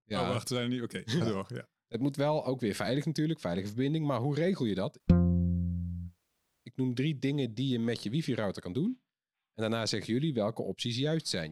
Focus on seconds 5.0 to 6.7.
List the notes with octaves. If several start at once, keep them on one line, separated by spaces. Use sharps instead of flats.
F2 F3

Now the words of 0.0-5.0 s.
ja. Oh, wacht, we zijn er niet. Oké, ga door. Ja. het moet wel ook weer veilig natuurlijk, veilige verbinding. Maar hoe regel je dat?